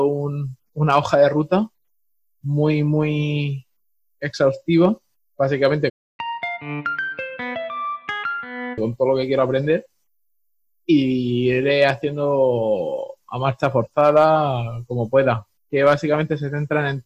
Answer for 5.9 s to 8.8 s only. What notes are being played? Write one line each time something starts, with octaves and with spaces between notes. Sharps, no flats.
A#5
F5
D3
F6
G6
C5
B3
E5
D6
G#4
F6
B3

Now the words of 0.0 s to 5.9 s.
un- una hoja de ruta muy, muy exhaustiva, básicamente